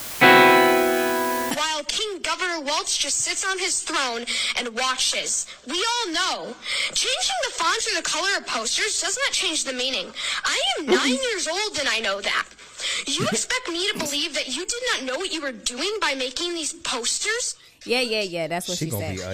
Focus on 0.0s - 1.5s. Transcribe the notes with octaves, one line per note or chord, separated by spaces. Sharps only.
B3 C4 E4 F#4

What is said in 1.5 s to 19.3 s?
while King Governor Walz just sits on his throne and watches. We all know. Changing the font or the color of posters does not change the meaning. I am nine years old and I know that. You expect me to believe that you did not know what you were doing by making these posters? Yeah, yeah, yeah. That's what She she, gonna said.